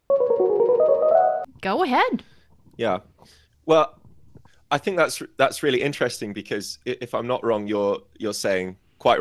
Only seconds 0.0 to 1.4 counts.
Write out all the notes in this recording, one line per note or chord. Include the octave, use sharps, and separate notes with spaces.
C#5
B4
A#4
F#4
G#4
A#4
B4
D#5
C#5
D#5
E5
F#5